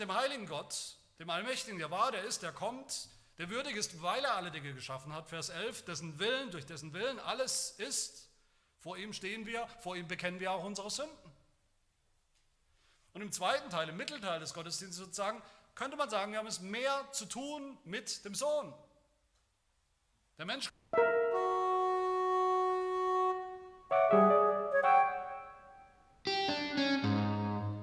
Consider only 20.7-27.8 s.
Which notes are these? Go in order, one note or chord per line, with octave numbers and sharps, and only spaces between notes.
A#4 E5
F#4
C#5 E5 F#5 D6
G3 G#4 E5
D5
C#5
F#5 G5 C#6 E6
G4
D4
C#4
G#2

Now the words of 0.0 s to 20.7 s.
dem Heiligen Gott, dem Allmächtigen, der war, der ist, der kommt, der würdig ist, weil er alle Dinge geschaffen hat, Vers 11, dessen Willen, durch dessen Willen alles ist, vor ihm stehen wir, vor ihm bekennen wir auch unsere Sünden. Und im zweiten Teil, im Mittelteil des Gottesdienstes sozusagen, könnte man sagen, wir haben es mehr zu tun mit dem Sohn, der Mensch